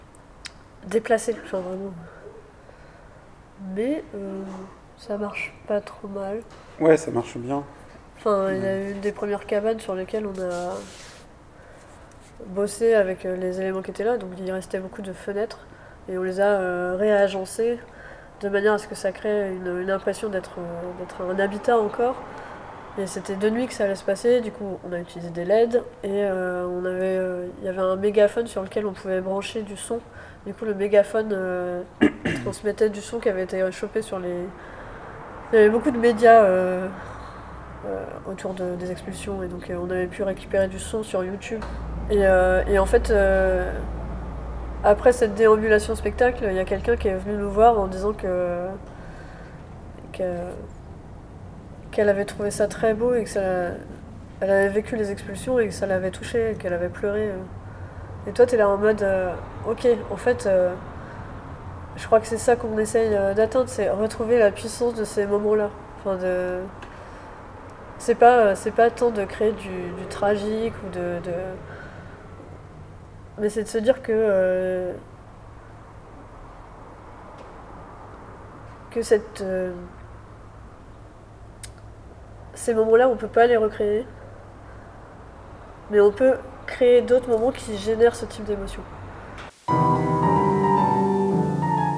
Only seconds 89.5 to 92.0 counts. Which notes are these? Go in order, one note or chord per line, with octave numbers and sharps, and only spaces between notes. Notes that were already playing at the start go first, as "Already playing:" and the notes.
E2 C3 D#3 B5
B5
F#2 D3 G3 A#5
B5
B5
A#5
B2 G3 A5
F2 D3 F3
A#5
A5
G#5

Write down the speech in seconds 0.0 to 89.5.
Déplacé, enfin vraiment. Mais euh, ça marche pas trop mal. Ouais, ça marche bien. Enfin, il y a eu des premières cabanes sur lesquelles on a bossé avec euh, les éléments qui étaient là, donc il restait beaucoup de fenêtres et on les a euh, réagencées de manière à ce que ça crée une, une impression d'être euh, d'être un habitat encore. Et c'était de nuit que ça allait se passer, du coup on a utilisé des LED et euh, on avait, euh, il y avait un mégaphone sur lequel on pouvait brancher du son. Du coup le mégaphone euh, transmettait du son qui avait été chopé sur les... Il y avait beaucoup de médias autour de- des expulsions et donc euh, on avait pu récupérer du son sur YouTube. Et, euh, en fait, euh, après cette déambulation spectacle, il y a quelqu'un qui est venu nous voir en disant que que- qu'elle avait trouvé ça très beau et que ça, elle avait vécu les expulsions et que ça l'avait touchée et qu'elle avait pleuré. euh. Et toi, tu es là en mode, euh, ok, en fait, euh, je crois que c'est ça qu'on essaye euh, d'atteindre, c'est retrouver la puissance de ces moments-là. Enfin, de... C'est pas, euh, c'est pas tant de créer du, tragique ou de, Mais c'est de se dire que. euh, que cette. euh, Ces moments-là, on peut pas les recréer. Mais on peut créer d'autres moments qui génèrent ce type d'émotion.